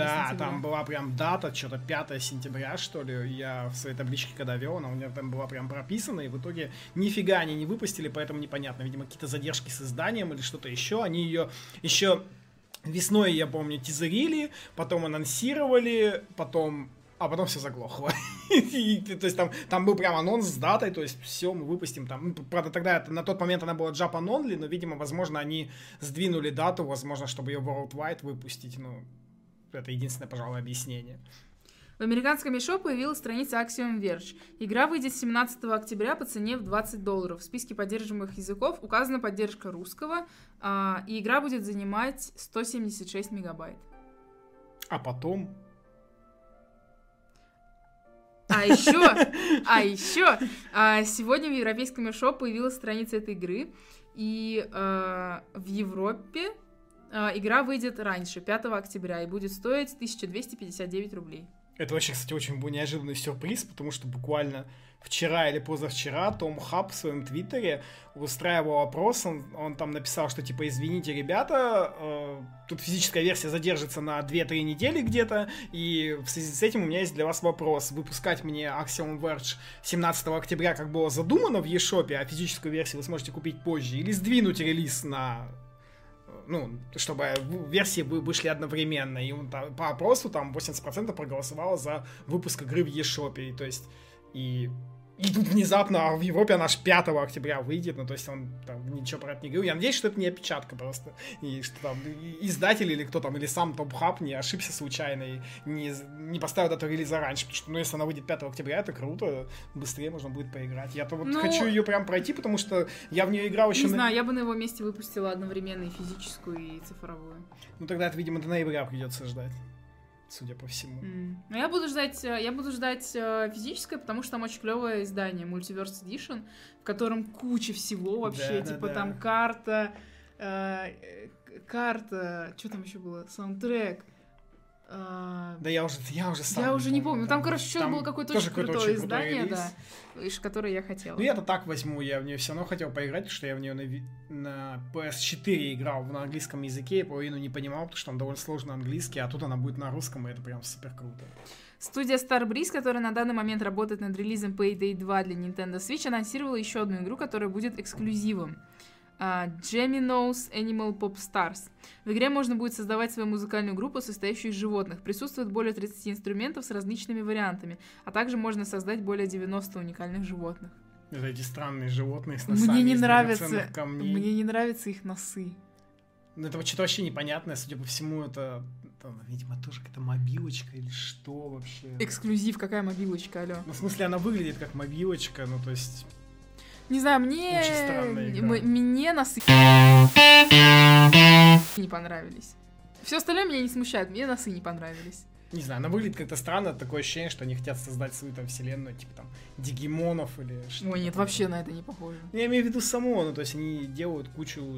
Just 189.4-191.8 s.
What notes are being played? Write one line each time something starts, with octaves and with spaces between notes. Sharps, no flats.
C3
D4
D3
E3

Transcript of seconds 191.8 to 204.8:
не понравились. Все остальное меня не смущает, мне носы не понравились. Не знаю, она выглядит как-то странно, такое ощущение, что они хотят создать свою там вселенную, типа там дигимонов или что-то. Ой, нет, вообще на это не похоже. Я имею в виду само, ну то есть они делают кучу